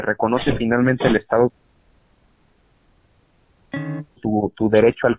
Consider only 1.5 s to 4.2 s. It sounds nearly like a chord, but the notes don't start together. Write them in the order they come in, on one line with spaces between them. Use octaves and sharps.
C#4 D#3 D3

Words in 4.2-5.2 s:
tu, tu derecho al